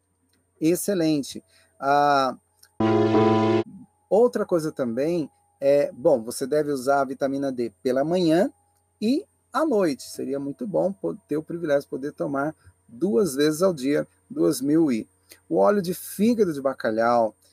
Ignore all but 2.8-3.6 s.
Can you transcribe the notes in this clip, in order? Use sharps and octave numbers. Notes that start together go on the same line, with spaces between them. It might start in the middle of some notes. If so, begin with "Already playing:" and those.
Already playing: A2 F4 G#4
A4
A2